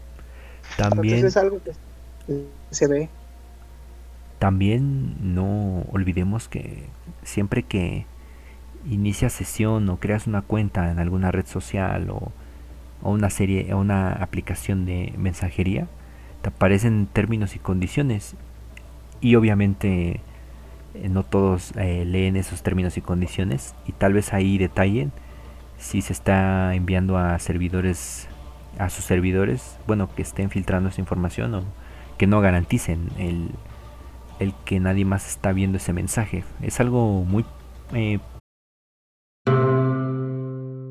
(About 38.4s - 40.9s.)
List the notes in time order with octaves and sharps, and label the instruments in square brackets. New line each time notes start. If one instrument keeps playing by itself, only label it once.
[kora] C3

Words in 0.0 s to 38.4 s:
También es algo que se ve. También no olvidemos que siempre que inicias sesión o creas una cuenta en alguna red social o o una serie o una aplicación de mensajería, te aparecen términos y condiciones y obviamente eh, no todos eh, leen esos términos y condiciones y tal vez ahí detallen si se está enviando a servidores a sus servidores, bueno, que estén filtrando esa información o que no garanticen el, el que nadie más está viendo ese mensaje. Es algo muy eh,